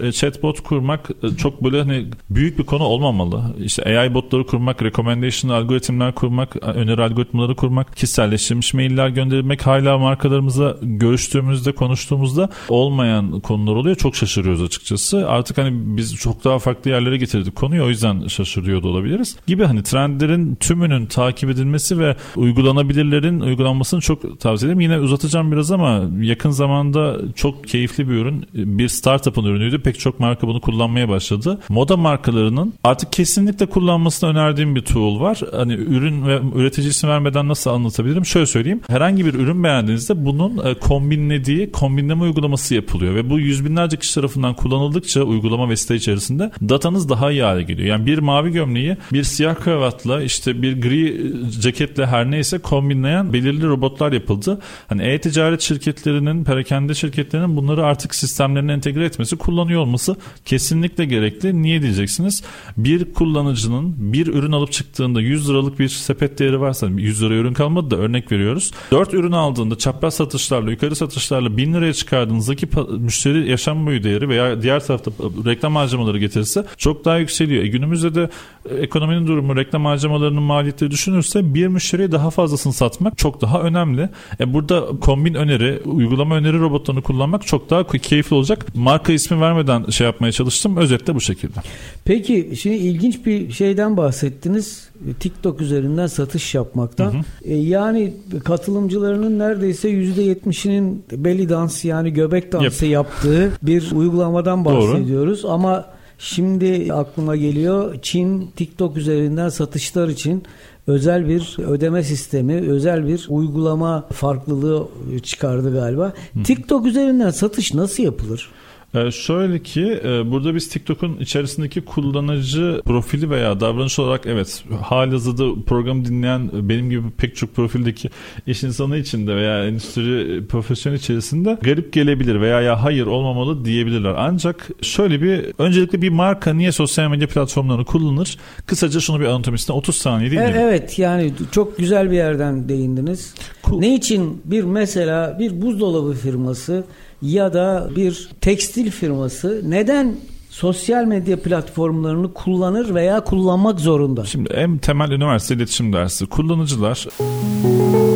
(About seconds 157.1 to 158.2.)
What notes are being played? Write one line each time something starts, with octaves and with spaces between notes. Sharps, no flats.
B2 G#4
G#3
B2 F#4
G#4
G#3
A4